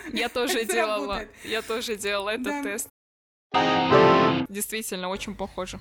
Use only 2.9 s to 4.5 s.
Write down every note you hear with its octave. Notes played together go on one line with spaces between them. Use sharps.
E3 C4 D#4 G#4 F#5 G5 A#5 D#6
C#2 F3 G3 A3 G4 A4 D5 C6